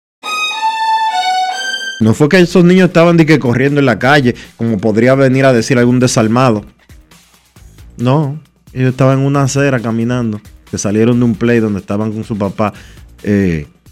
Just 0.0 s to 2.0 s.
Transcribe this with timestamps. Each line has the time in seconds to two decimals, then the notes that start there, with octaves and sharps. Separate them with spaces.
0.24 D#6
0.54 A5
1.11 F#5
1.52 G6